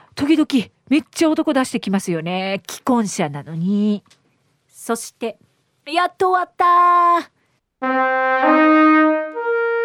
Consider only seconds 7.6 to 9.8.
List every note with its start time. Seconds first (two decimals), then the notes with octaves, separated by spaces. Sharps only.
7.83 C4
8.44 D#4
9.36 A#4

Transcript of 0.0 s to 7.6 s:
時々めっちゃ男出してきますよね。既婚者なのに。そしてやっと終わった。